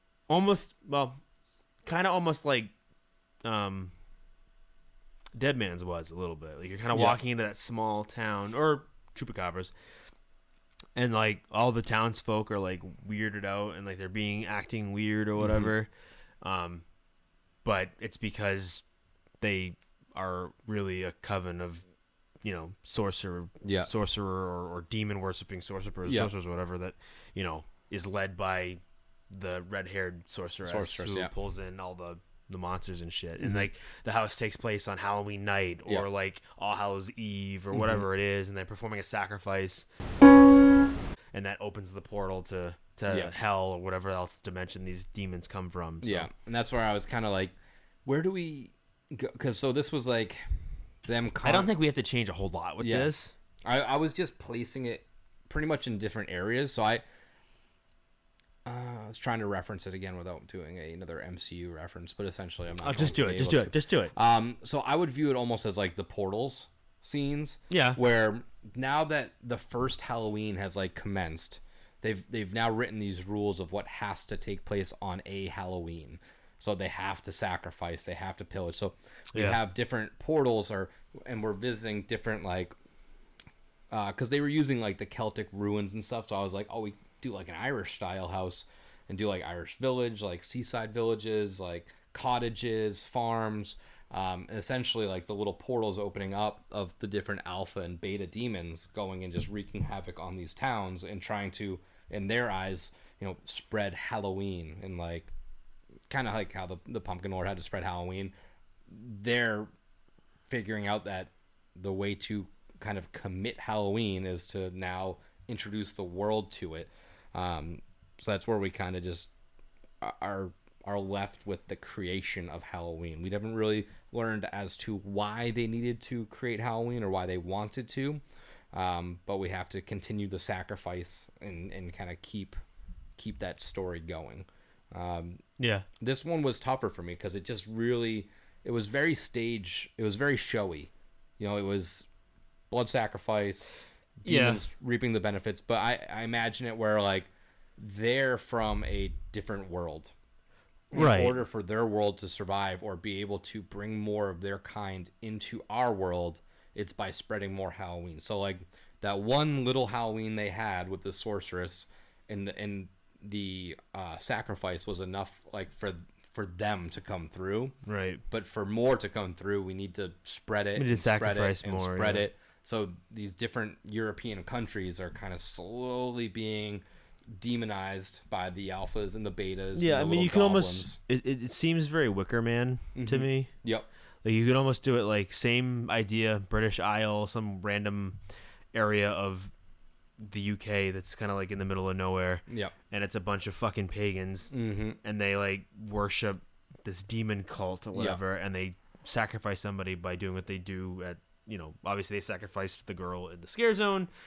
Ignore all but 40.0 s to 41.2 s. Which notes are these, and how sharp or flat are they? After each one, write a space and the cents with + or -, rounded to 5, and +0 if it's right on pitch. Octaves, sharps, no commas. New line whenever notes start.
C#4 +0 B4 +0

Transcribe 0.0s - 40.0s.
almost, well, kind of almost like, um, Dead Man's was a little bit. Like you're kind of Yeah. walking into that small town or Chupacabras, and like all the townsfolk are like weirded out and like they're being acting weird or whatever. Um, but it's because they are really a coven of, you know, sorcerer Yeah. sorcerer or, or demon worshipping sorcerers, Yeah. sorcerers, whatever that you know is led by the red haired sorceress, Sorceress, who yeah. pulls in all the the monsters and shit. Mhm. And like the house takes place on Halloween night or. Mm-hmm. like All Hallows Eve or whatever it is, and they're performing a sacrifice,